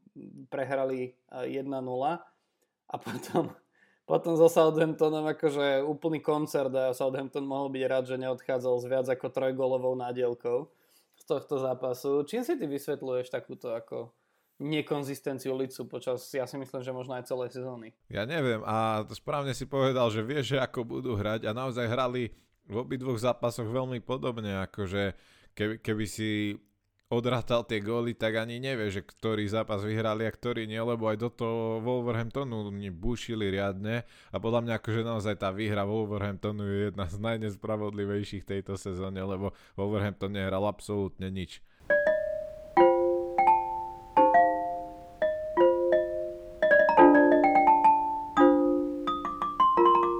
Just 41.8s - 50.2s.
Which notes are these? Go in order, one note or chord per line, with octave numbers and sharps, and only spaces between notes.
D5
D#5
F4 C5 G5
G5
A5
D#4 G4 C5 A5
F5
D#5
F4 C5
D#5
D#5
D5
D#5
A#5
D4 F4 A4 C5 A5
D5
D#5
G5
G5
A5
A5
D4 F4 C5 D#6
D#6
D6
D6
C6
F4 A#4 A#5
C6
A#5
D6